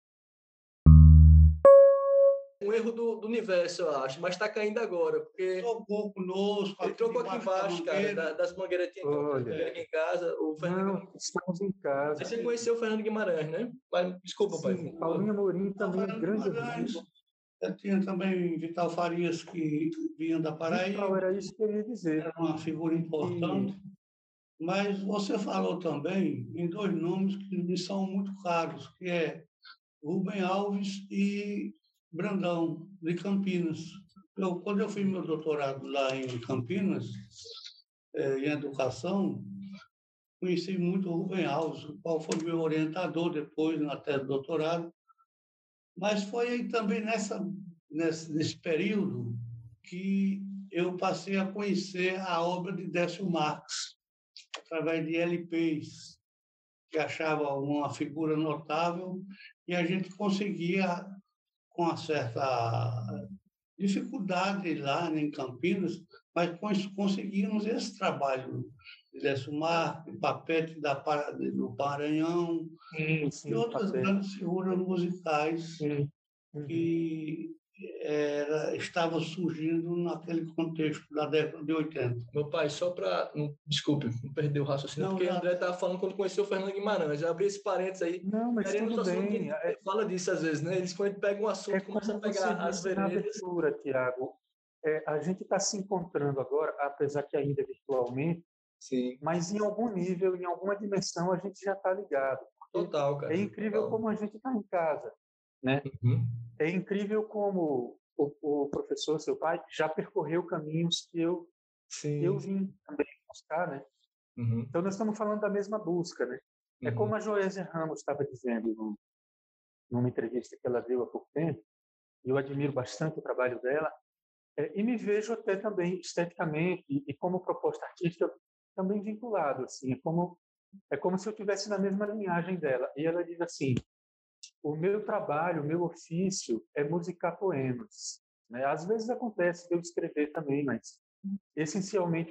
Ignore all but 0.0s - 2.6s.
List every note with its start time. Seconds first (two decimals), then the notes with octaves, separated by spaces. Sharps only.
0.86 D#2
1.65 C#5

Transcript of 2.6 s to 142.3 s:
um erro do, do, universo, eu acho, mas está caindo agora. Porque trocou conosco. Ele trocou aqui embaixo, cara, da, das mangueiras que tinha aqui em casa. O Fernando não, estamos em casa. Você conheceu o Fernando Guimarães, né? Mas, desculpa, Sim, pai. Paulinho Amorim também, grande amigo. Tinha também Vital Farias, que vinha da Paraíba. Vital, era isso que eu ia dizer. Era uma figura importante. Mas você falou também em dois nomes que me são muito caros, que é Rubem Alves e Brandão, de Campinas. Eu, quando eu fiz meu doutorado lá em Campinas, é, em educação, conheci muito o Rubem Alves, o qual foi meu orientador depois na tese de doutorado. Mas foi também nessa, nesse, nesse período que eu passei a conhecer a obra de Décio Marx através de LPs, que achava uma figura notável, e a gente conseguia, com uma certa dificuldade lá em Campinas, mas conseguimos esse trabalho de Marques, Papete da, do Paranhão, sim, sim, e outras papete. grandes figuras musicais sim. Uhum. que era, estava surgindo naquele contexto da década de 80. Meu pai, só para. Desculpe, não perder o raciocínio, não, porque o André estava falando quando conheceu o Fernando Guimarães. Eu abri esse parênteses aí. Não, mas tudo bem. É... Fala disso às vezes, né? Eles, quando pegam um assunto, é começam a pegar as veredas. Tiago, é, a gente está se encontrando agora, apesar que ainda virtualmente, Sim. mas em algum nível, em alguma dimensão, a gente já está ligado. Total, cara. É incrível total. como a gente está em casa, né? Uhum. É incrível como o, o, professor, seu pai, já percorreu caminhos que eu Sim. eu vim também buscar, né? Uhum. Então nós estamos falando da mesma busca, né? É uhum. É como a Joésia Ramos estava dizendo no, numa entrevista que ela deu há pouco tempo. E eu admiro bastante o trabalho dela é, e me vejo até também esteticamente e, e, como proposta artística também vinculado, assim. É como é como se eu tivesse na mesma linhagem dela. E ela diz assim: o meu trabalho, o meu ofício é musicar poemas. Né? Às vezes acontece de eu escrever também, mas essencialmente